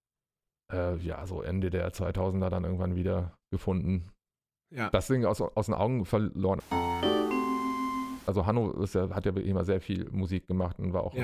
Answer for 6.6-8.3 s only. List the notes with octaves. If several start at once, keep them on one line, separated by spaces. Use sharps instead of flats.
F2 F#5 A#5
A3 D#4 F#4 G4 D5
C4 C6